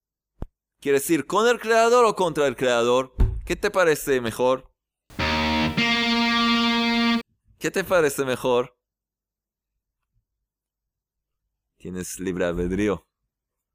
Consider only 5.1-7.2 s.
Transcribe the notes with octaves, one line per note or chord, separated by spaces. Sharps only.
D#2
A#3